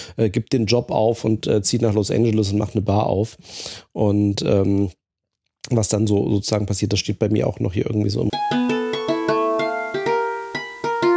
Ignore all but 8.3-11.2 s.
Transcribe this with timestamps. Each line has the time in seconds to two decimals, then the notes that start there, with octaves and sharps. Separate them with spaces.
8.33 G#5
8.51 B3
8.69 A4
8.93 C#6
9.08 E4
9.28 A3
9.59 F5
9.94 G4
10.06 A#4
10.55 B5
10.84 A#4
11.02 F4